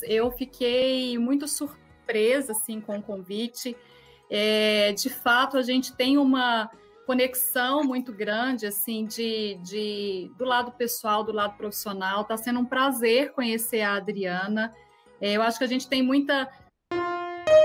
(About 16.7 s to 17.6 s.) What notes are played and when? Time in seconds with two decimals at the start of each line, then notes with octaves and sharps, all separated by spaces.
16.91 F4
17.47 D#5